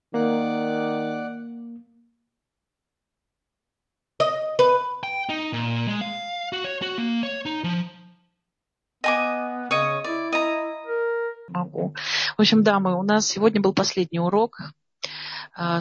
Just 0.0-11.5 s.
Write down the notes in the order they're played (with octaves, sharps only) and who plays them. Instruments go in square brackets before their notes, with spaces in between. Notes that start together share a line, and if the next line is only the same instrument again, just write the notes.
[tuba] D#3 [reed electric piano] A#3 [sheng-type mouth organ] D5 F#5 D6
[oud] D#5
B4
[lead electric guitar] G5
D#4
A#2
G#3
F5
F#4
C#5
F#4
A#3
C#5
D#4
F3
[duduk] B3 [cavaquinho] D#5 G#5 D6
[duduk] C#3 [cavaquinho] C#5 D#5
[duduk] E4 [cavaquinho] D5
[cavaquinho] D#5 A#5
[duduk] A#4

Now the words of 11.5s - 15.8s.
могу. В общем, дамы, у нас сегодня был последний урок э,